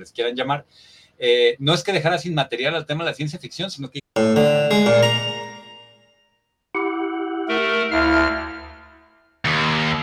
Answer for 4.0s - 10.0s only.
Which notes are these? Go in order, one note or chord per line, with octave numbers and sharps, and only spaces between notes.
A2
D3
G#3
A#2
A#5
E4 G4 F#5
A3 A#4
D2 E4 F5 F6
D#2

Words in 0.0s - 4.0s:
les quieran llamar, eh, no es que dejara sin material al tema de la ciencia ficción, sino que